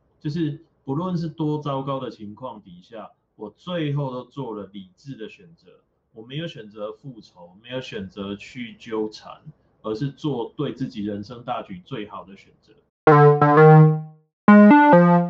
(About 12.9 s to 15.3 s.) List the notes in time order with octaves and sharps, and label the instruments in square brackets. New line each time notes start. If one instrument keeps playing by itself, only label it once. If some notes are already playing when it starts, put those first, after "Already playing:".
[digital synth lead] D#3
D3
D3
D#3
G#3
D4
F3